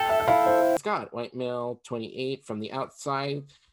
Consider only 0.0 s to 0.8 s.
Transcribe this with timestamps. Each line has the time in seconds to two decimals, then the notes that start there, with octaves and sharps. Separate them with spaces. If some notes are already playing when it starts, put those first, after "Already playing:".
Already playing: A4 G5
0.09 E5
0.20 E5
0.27 E4 F5
0.46 C5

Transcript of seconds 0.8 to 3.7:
Scott, white male, 28, from the outside.